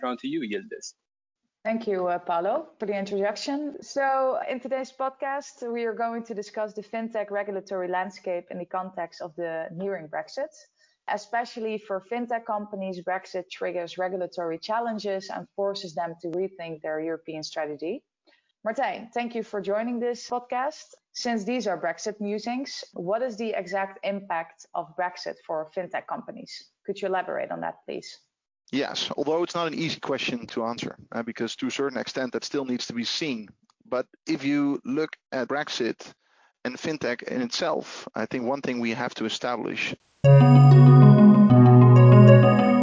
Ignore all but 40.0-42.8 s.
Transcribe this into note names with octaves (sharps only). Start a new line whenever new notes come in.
C#3 C#5
B3
B3
F#4
B3
G#3
G#3
G#3
B2 B3
B3
G#3
C#5
G#3
C#5
B3
B3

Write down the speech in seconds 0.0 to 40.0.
it on to you, Yildiz. Thank you, uh, Paulo, for the introduction. So, in today's podcast, we are going to discuss the fintech regulatory landscape in the context of the nearing Brexit. Especially for fintech companies, Brexit triggers regulatory challenges and forces them to rethink their European strategy. Martijn, thank you for joining this podcast. Since these are Brexit musings, what is the exact impact of Brexit for fintech companies? Could you elaborate on that, please? Yes, although it's not an easy question to answer, uh, because to a certain extent that still needs to be seen. But if you look at Brexit and fintech in itself, I think one thing we have to establish